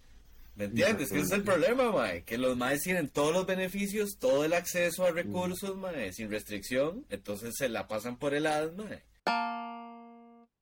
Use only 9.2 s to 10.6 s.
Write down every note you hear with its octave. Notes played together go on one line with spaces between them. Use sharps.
A#3 A5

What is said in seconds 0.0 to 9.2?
¿Me entiendes? Que ese es el problema, mae. Que los maes tienen todos los beneficios, todo el acceso a recursos, mae, sin restricción. Entonces se la pasan por el asma.